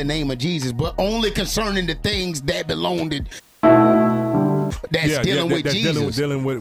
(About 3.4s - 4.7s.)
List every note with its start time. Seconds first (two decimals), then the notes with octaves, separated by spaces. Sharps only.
3.63 B2 A3 E4
4.33 D3 G3